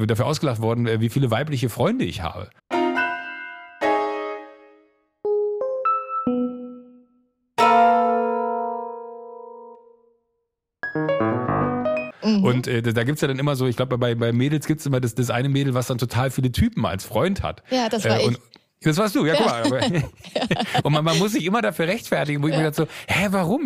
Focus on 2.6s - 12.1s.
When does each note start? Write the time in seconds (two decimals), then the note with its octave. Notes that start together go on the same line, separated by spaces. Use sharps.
2.71 C4 D#4 F4 D#5 A#5
2.95 F5 B5 F#6 G6 E7
3.81 D#4 G#4 C#5 D#5 E5 G#5
5.25 G#4
5.61 C5
5.85 E6
6.27 B3
7.58 A#3 A4 B4 F5
10.83 G#6
10.95 D#3
11.09 C#5
11.20 A2
11.32 B2
11.48 G1
11.61 B3
11.85 D#5
11.97 D#7